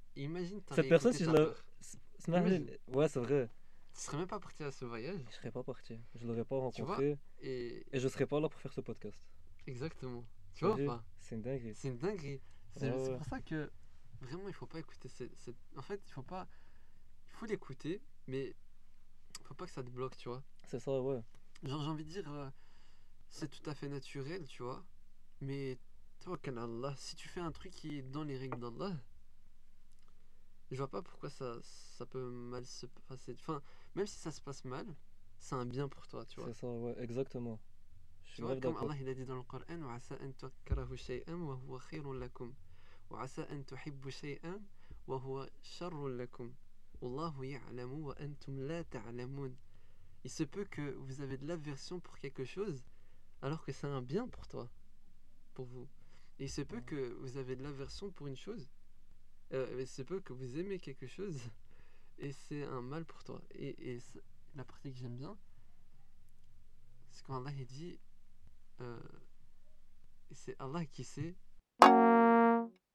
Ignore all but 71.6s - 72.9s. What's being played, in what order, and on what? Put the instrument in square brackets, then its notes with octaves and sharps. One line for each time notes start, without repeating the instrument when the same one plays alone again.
[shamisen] F#3 C#4 F#5 [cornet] A#3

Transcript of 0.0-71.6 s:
Imagine, t'as Cette personne, si je la. Smahlin- Ouais, c'est vrai. Tu serais même pas parti à ce voyage. Je serais pas parti. Je l'aurais pas rencontré. Et Et je serais pas là pour faire ce podcast. exactement. Tu vois pas? C'est une dinguerie. C'est une dinguerie. C'est Ouais, c'est ouais. pour ça que vraiment il faut pas écouter cette, cette- En fait, il faut pas. Il faut l'écouter, mais il faut pas que ça te bloque, tu vois. C'est ça, ouais. Genre, j'ai envie de dire, euh, c'est tout à fait naturel, tu vois. Mais, Allah, si tu fais un truc qui est dans les règles d'Allah, je vois pas pourquoi ça, ça peut mal se passer. Enfin, même si ça se passe mal, c'est un bien pour toi, tu vois. C'est ça, exactement. Comme Allah il a dit dans le Coran, Il se peut que vous avez de l'aversion pour quelque chose, alors que c'est un bien pour toi, pour vous. Et il se peut que vous avez de l'aversion pour une chose, euh, il se peut que vous aimez quelque chose et c'est un mal pour toi. Et, la partie que j'aime bien, c'est quand Allah il dit euh, c'est Allah qui sait